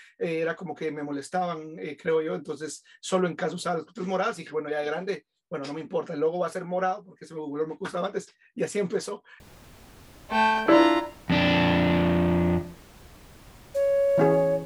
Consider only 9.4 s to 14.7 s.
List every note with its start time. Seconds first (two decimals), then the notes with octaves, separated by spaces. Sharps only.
10.31 A3 G5
10.68 D4 E4 F4 A#5
11.30 F2 D4
13.75 C#5
14.18 E3 C#4 G#4